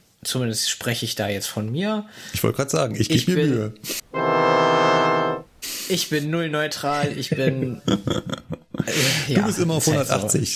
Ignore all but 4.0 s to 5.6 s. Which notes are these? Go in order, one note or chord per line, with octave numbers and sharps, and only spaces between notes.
C3 D#3 E3 B3 A4 C5